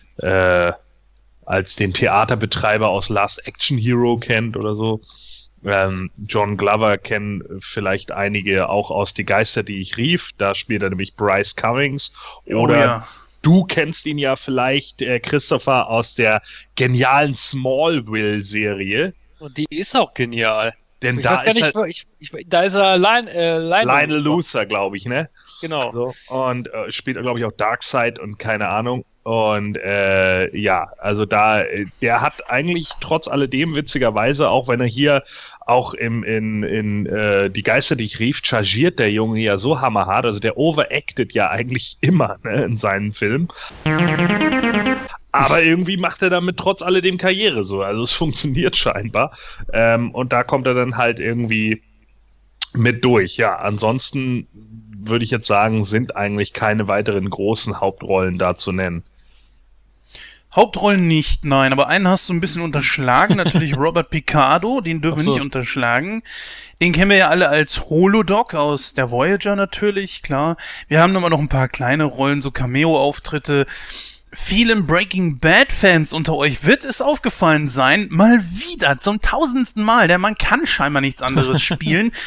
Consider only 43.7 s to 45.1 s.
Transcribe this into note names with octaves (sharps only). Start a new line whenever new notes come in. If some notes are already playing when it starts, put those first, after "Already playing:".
D#3
F3
D#3
F3
G#3
D#4
C4
A#3
G#3
C4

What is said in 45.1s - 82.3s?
Aber irgendwie macht er damit trotz alledem Karriere so. Also es funktioniert scheinbar. Ähm, und da kommt er dann halt irgendwie mit durch. Ja, ansonsten würde ich jetzt sagen, sind eigentlich keine weiteren großen Hauptrollen da zu nennen. Hauptrollen nicht, nein, aber einen hast du ein bisschen unterschlagen, natürlich Robert Picardo, den dürfen Ach wir so. nicht unterschlagen. Den kennen wir ja alle als Holodoc aus der Voyager natürlich, klar. Wir haben aber noch ein paar kleine Rollen, so Cameo-Auftritte. Vielen Breaking Bad-Fans unter euch wird es aufgefallen sein, mal wieder zum tausendsten Mal, der Mann kann scheinbar nichts anderes spielen.